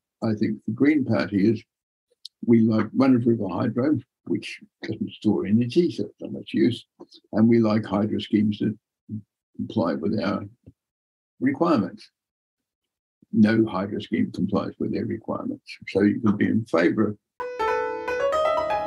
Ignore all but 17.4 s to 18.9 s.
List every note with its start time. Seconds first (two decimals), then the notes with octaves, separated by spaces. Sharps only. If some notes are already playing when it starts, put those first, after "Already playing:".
Already playing: B4
17.59 A4
17.68 B4
18.08 B4
18.20 C#5
18.32 D#5
18.45 E5
18.57 B5
18.70 G#5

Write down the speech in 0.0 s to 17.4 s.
I think, the Green Party is we like run river hydro, which doesn't store energy, so it's not much use, and we like hydro schemes that comply with our requirements. No hydro scheme complies with their requirements. So you can be in favour of